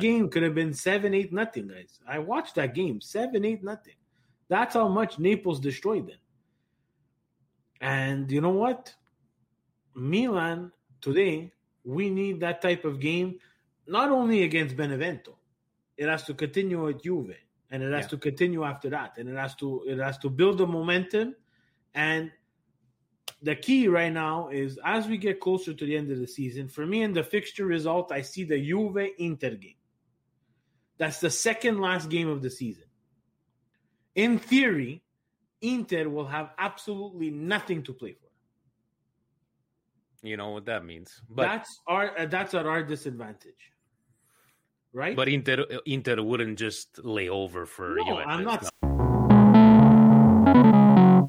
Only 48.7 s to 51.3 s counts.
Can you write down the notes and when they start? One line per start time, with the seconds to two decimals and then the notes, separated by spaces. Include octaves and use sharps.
48.83 C#2
48.99 B2
49.14 C#2
49.30 B2 G#3
49.46 B2
49.54 A3
49.62 C#2
49.78 C#3
49.94 C#3
50.10 C#3
50.26 F#2
50.41 F#2 C#4
50.54 C#3 B3
50.64 A3
50.72 C#3 G#3
50.89 C#3
50.97 F#3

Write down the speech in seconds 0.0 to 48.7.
game could have been 7 8 nothing, guys. I watched that game 7 8 nothing. That's how much Naples destroyed them. And you know what? Milan today, we need that type of game, not only against Benevento, it has to continue at Juve, and it has yeah. to continue after that, and it has to it has to build the momentum. And the key right now is as we get closer to the end of the season. For me, in the fixture result, I see the Juve Inter game. That's the second last game of the season. In theory, Inter will have absolutely nothing to play for. You know what that means. But that's our that's at our disadvantage right? But Inter Inter wouldn't just lay over for. No, I'm not no.